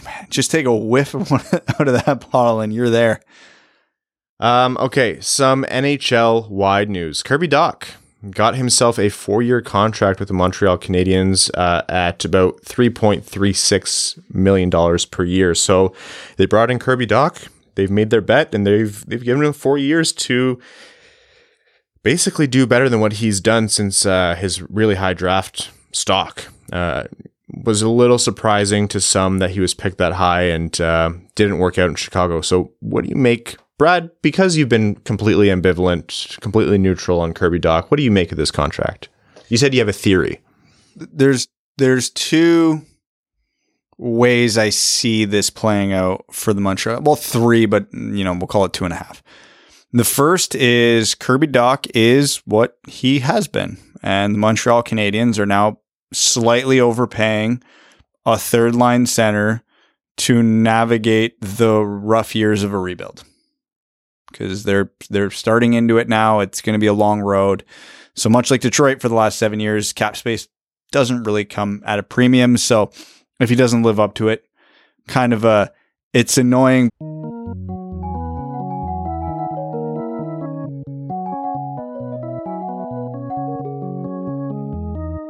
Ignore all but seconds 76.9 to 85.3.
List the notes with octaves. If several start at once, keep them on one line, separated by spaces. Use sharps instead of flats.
D#3
A#3
F#2
F#3 F#5
E2
G#5
B3
C#3 G#5
F#5
F#3
G#5
E2
F#5
E4 F#5
G#5
D#3
F#5
D#3
C#5
A#3 A#4
E4
D#3
C#4
C#3
C#3
F#3 F#5
G#5
C#4
F#5
C#3
B3 D#5
B2 C#5
D#5
E4
E5
F#3 G#5
F#5
B3
E5
B2
B4
C#4
F#5
C#3
A#4
C#3
G#4
F#3 G#4
C#4
C#3
G#3
E2
D#4